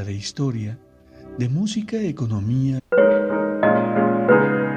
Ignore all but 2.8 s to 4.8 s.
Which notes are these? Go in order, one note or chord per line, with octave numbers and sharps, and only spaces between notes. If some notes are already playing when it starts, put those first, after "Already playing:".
B4
G#3 D#4 A#4 C#5
G#3 D#4 A#4
A#2 G#3 C#4 F4 D#5
A#2 G#3 C#4 F4
C#3 G#3 B3 D#4 G#4 B4